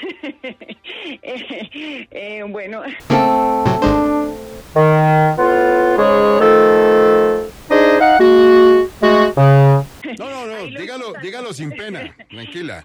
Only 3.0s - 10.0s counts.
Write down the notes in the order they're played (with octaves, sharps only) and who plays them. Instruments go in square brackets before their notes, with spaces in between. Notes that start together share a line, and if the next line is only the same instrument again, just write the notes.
[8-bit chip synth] C#3 A#3 [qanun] A3 C4 A4
[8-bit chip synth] A2 C3 F#3
[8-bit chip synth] G#1 G#3 C5 [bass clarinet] D4
[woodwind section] D#3
A2 B3 F4
G#2 C#3 G#3 G#4 C#5
D#3 F3 A3 A4
D4 D#4 G#4 C5 D#5
D#4 F5 F#5
G#3 A#3 F#4
G#3 A3 F#4
C#3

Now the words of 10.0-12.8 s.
No, no, no, dígalo, dígalo sin pena, tranquila.